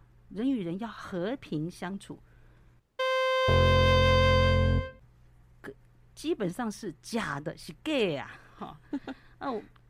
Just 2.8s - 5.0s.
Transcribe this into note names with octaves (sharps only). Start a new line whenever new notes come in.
C5
F1